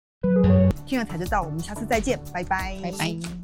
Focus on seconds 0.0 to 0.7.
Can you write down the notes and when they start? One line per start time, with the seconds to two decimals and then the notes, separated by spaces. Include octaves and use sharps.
0.23 F#3 B4
0.36 G#4
0.43 F#2
0.50 C#5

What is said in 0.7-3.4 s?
听了才知道，我们下次再见，拜拜，拜拜。